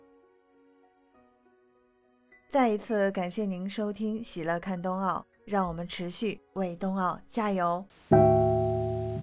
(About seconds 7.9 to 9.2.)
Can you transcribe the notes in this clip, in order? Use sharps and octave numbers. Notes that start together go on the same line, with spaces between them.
D#2 A2 F#4 E5 G5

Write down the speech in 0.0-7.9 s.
再一次感谢您收听《喜乐看冬奥》，让我们持续为冬奥加油。